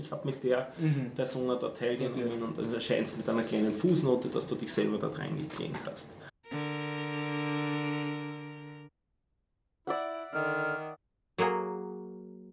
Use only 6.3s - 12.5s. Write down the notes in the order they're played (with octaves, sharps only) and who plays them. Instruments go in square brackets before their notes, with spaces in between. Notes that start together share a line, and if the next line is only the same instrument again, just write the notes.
[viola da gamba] D3 A#4
[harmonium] E4 [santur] D5 E5 F#5
[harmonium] D3 [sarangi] D#3 [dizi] F6
[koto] F#3 A#3 F#4 G#4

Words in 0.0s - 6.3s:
Ich habe mit der Mhm. Person dort teilgenommen und dann erscheint es mit einer kleinen Fußnote, dass du dich selber dort reingeclaimt hast.